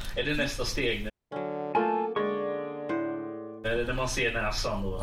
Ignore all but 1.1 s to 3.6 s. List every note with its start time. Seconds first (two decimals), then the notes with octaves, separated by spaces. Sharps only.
1.32 D3 F#3 C#4
1.75 A3 A#3 F4 A4 G#5 A5
2.16 D3 G#3 D5 C#6
2.89 A2 C5 F#5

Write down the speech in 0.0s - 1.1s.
Är det nästa steg nu?